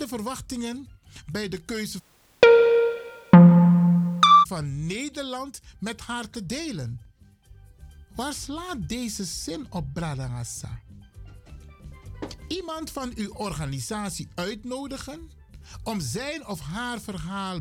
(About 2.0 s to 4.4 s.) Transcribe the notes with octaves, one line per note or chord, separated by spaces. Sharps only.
A#4
F3
D6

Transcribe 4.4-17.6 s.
van Nederland met haar te delen. Waar slaat deze zin op, Bradangasa? Iemand van uw organisatie uitnodigen om zijn of haar verhaal